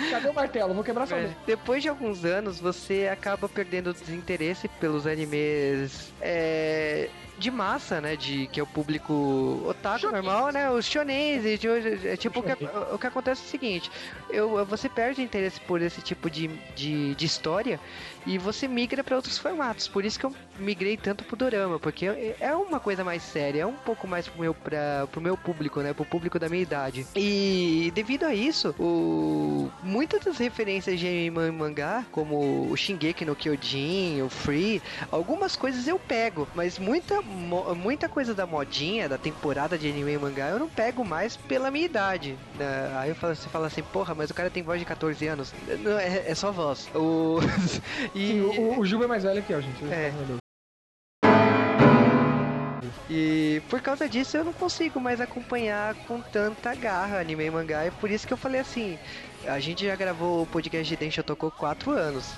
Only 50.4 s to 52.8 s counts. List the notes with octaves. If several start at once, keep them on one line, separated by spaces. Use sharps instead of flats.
G#1 A2 G#3 A3
D2 A#2 G#3 B3